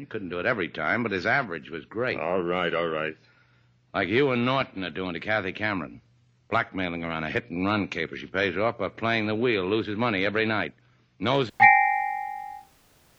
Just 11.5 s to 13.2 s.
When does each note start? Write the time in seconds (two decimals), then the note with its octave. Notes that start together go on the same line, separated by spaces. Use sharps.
11.60 G5 G#5 A#6 C7 D7